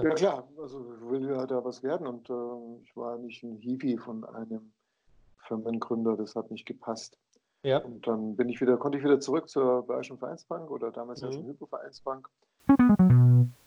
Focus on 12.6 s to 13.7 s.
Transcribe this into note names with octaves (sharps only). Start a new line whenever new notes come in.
C#4
B3
G#3
F#3
B2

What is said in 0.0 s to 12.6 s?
du? Ja klar, also ich will ja da was werden und äh, ich war nicht ein Hiwi von einem Firmengründer, das hat nicht gepasst. Ja. Und dann bin ich wieder, konnte ich wieder zurück zur Bayerischen Vereinsbank oder damals mhm. ja schon Hypo-Vereinsbank